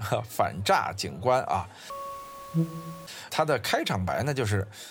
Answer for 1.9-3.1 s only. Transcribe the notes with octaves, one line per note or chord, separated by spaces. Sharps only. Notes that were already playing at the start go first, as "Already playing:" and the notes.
Already playing: C#5
E3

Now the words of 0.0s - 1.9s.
反诈警官啊。